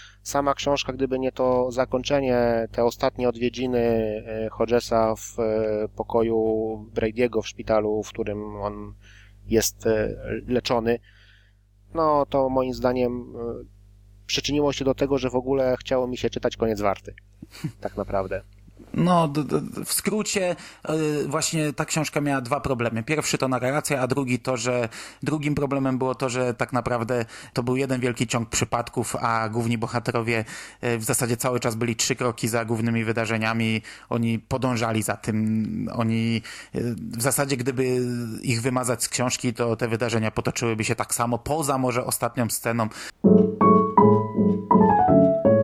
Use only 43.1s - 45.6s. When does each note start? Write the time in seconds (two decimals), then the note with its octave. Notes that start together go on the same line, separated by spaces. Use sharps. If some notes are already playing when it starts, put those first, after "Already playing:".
43.24 G#2 F#3 A3
43.61 G#2 F#3 A3 C#6
43.97 A2 G#3 B5
44.34 G#2 F#3 A3
44.71 G#2 F#3 A3 B5
44.81 A5
44.89 G#5
44.99 F#5
45.08 F#2 D3 F#3 A3 E5
45.44 A2 G#3 C#5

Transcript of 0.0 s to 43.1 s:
sama książka, gdyby nie to zakończenie, te ostatnie odwiedziny e, Hodgesa w e, pokoju Brady'ego w szpitalu, w którym on jest e, leczony, no to moim zdaniem przyczyniło się do tego, że w ogóle chciało mi się czytać koniec warty. Tak naprawdę. No, w skrócie, e, właśnie ta książka miała dwa problemy. Pierwszy to narracja, a drugi to, że drugim problemem było to, że tak naprawdę to był jeden wielki ciąg przypadków, a główni bohaterowie e, w zasadzie cały czas byli trzy kroki za głównymi wydarzeniami. Oni podążali za tym. Oni e, w zasadzie, gdyby ich wymazać z książki, to te wydarzenia potoczyłyby się tak samo, poza może ostatnią sceną,